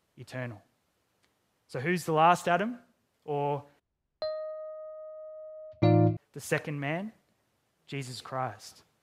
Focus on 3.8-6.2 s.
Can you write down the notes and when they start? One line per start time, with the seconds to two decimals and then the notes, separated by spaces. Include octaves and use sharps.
4.22 D#5
5.82 A2 E3 D#4 F4 D5 F5